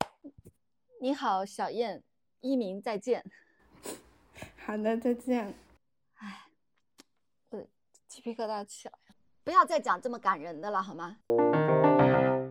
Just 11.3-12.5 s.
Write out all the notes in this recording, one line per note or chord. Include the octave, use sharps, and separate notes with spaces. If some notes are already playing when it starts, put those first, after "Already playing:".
Already playing: A#2
D4
D#3
C3 D#3
D4
C2
C2